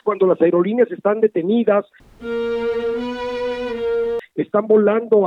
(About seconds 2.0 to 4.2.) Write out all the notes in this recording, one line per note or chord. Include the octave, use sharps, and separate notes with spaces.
A#3 A#4
B3 B4
A#3 A#4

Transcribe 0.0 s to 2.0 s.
cuando las aerolíneas están detenidas,